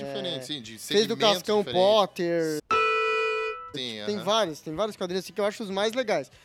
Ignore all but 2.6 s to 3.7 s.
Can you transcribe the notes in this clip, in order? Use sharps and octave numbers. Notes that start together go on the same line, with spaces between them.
A4 B4 E6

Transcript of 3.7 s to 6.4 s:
Sim, tem aham. vários, tem vários quadrinhos assim que eu acho os mais legais.